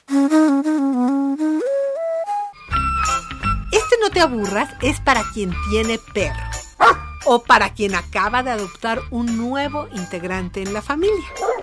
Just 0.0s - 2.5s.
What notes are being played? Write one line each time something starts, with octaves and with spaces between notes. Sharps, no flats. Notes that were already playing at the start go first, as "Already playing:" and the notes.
C#4
D#4
C#4
D#4
C#4
B3
C#4
D#4
B4
C#5
E5
G#5